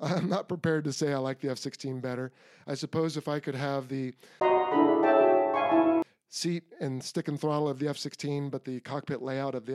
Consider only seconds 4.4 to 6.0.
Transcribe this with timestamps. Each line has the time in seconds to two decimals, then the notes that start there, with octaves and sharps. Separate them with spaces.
4.41 F#4 D#5 F#5 A#5 C6
4.71 D4 E4 F4 G#4 A4 B5
5.03 G#4 C#5 E5 G5 A5
5.21 F#4
5.54 E5 F5 G#5 C6 C#6
5.69 E4 A5